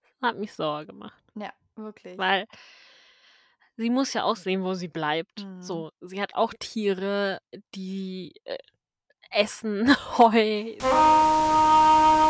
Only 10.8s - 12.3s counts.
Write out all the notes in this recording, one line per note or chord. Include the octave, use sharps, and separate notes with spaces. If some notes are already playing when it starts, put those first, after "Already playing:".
C4
D#4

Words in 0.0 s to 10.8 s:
hat mich sauer gemacht. ja, wirklich. Weil sie muss ja auch sehen, wo sie bleibt. Mhm. So, sie hat auch Tiere, die äh, essen Heu.